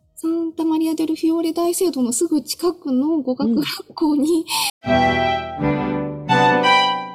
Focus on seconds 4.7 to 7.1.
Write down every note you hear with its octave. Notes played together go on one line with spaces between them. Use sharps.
E2 B2 G3 E5 G5
D2 D3 G3 B3 D4
C3 F#3 B3 D4 F#5 A5
G5 B5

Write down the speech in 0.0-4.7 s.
サンタマリア・デル・フィオーレ大聖堂のすぐ近くの語学学校に